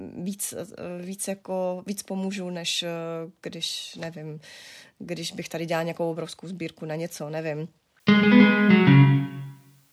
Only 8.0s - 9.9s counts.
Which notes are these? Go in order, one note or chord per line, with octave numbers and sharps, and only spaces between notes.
G#3
G#3
B3
G#3
F#3
C#3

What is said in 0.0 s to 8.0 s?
víc, víc, jako, víc pomůžu, než když, nevím, když bych tady dělala nějakou obrovskou sbírku na něco, nevím